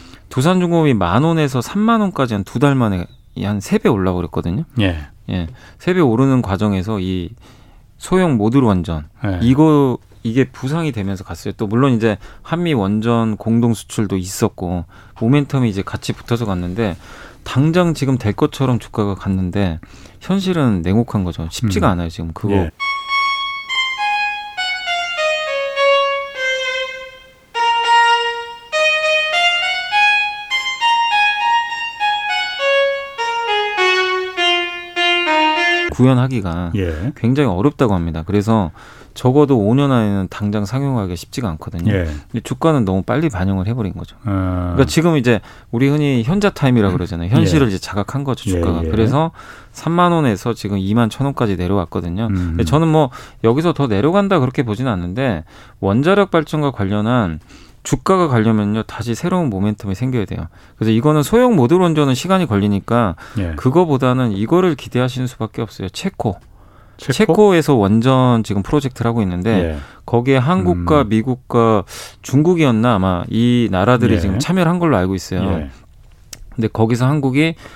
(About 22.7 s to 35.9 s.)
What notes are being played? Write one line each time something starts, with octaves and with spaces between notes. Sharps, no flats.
C#6
C#6
C6
G#5
F#5
F5
D#5
C#5
C#5
C5
A#4
A#4
D#5
D#5
F5
F#5
G#5
C6
A#5
G#5
A#5
A#5
G#5
F#5
C#5
A#4
G#4
F#4
F4
F4
D#4
F4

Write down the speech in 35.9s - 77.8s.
구현하기가 예. 굉장히 어렵다고 합니다. 그래서 적어도 5년 안에는 당장 상용하기가 쉽지가 않거든요. 예. 주가는 너무 빨리 반영을 해버린 거죠. 아. 그러니까 지금 이제 우리 흔히 현자 타임이라 고 그러잖아요. 현실을 예. 이제 자각한 거죠 주가가. 예, 예. 그래서 3만 원에서 지금 2만 천 원까지 내려왔거든요. 음. 저는 뭐 여기서 더 내려간다 그렇게 보지는 않는데 원자력 발전과 관련한 주가가 가려면요 다시 새로운 모멘텀이 생겨야 돼요. 그래서 이거는 소형 모듈 원전은 시간이 걸리니까 예. 그거보다는 이거를 기대하시는 수밖에 없어요. 체코. 체코? 에서 원전 지금 프로젝트를 하고 있는데 예. 거기에 한국과 음. 미국과 중국이었나 아마 이 나라들이 예. 지금 참여를 한 걸로 알고 있어요. 예. 근데 거기서 한국이